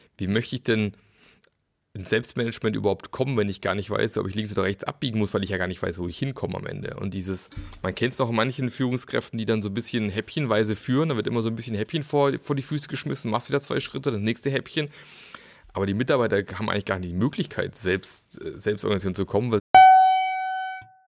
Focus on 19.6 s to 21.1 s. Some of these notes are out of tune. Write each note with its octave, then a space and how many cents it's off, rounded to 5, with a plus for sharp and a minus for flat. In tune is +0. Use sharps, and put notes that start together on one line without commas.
F#5 +30